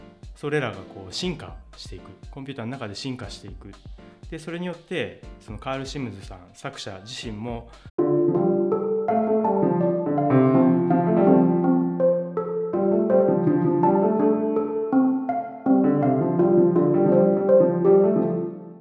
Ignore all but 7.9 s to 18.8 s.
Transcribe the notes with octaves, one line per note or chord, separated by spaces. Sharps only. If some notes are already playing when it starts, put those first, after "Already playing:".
D3 F4
F3
G3 F4
A4
A3 F5
A3
G3 A5
F3
D5
D3
F5
C3
F3 C4
F3 F5
A3
G3
F3 C4
C4
C5
A4
G3 F4
A3
G3 C5
G3
F3
F3 D4
F3
G3 A5
A3
A3 D4
A4
C4
F5
G3 C4
D3
C3 F5
F3
G3 F4
F3
D3 F4
G3
F3
G3 C5
G3
C5
F3
G3 G4
A3
F3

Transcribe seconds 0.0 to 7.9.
それらがこう進化していく。コンピューターの中で進化していく。でそれによってそのカール・シムズさん作者自身も